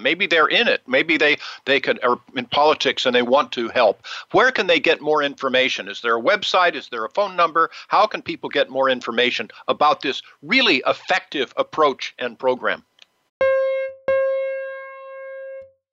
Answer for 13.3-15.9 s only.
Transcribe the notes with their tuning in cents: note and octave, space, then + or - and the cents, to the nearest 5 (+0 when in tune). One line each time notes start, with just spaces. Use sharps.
C5 +30
C5 +40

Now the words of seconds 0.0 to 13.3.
maybe they're in it, maybe they they could are in politics and they want to help. Where can they get more information? Is there a website? Is there a phone number? How can people get more information about this really effective approach and program?